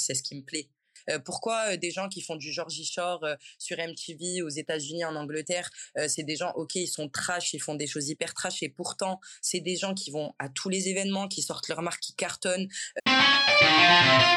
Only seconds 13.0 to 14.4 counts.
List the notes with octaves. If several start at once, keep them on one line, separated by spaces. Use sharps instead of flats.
C4
C#4
G#5
D5
D#3
F3
F3
C3
F4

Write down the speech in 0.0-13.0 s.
C'est ce qui me plaît. Euh, pourquoi euh, des gens qui font du Georgie Shore euh, sur MTV aux États-Unis, en Angleterre, c'est des gens, ok, ils sont trash, ils font des choses hyper trash, et pourtant, c'est des gens qui vont à tous les événements, qui sortent leur marque, qui cartonnent,